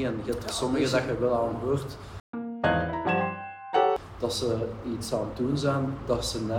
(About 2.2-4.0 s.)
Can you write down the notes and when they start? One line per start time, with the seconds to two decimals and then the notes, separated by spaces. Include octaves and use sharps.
2.33 A#3
2.63 G#1 E2 D#5 F5 F#6 G#6
2.89 E4 A#5
3.05 G2 F3 F#5 G#6 E7
3.19 G5 C6
3.73 G4 A4 C#5 F#5 G5 A#5